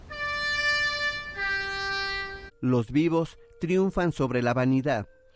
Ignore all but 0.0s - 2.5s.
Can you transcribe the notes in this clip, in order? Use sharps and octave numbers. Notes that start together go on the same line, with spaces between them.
D5
G4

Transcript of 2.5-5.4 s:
Los vivos triunfan sobre la vanidad.